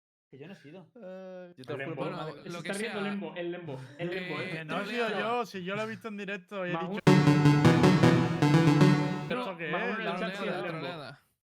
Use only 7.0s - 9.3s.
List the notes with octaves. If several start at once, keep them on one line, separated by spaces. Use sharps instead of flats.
D3 F#3
D3
D3
B2 E3
D3 F#3
B2 E3
D3
E3
D3
D3 F#3